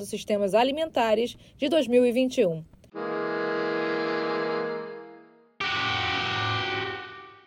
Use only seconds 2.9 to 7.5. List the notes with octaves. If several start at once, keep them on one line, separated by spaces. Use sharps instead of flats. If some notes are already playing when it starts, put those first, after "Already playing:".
E3 G#3 A#3
F#4 G4